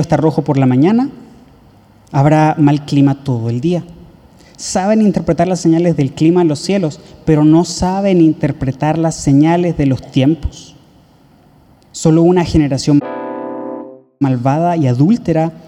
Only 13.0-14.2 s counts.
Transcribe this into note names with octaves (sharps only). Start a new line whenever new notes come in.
C3 B3 D4 E4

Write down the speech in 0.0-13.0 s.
está rojo por la mañana, habrá mal clima todo el día. Saben interpretar las señales del clima en los cielos, pero no saben interpretar las señales de los tiempos. Solo una generación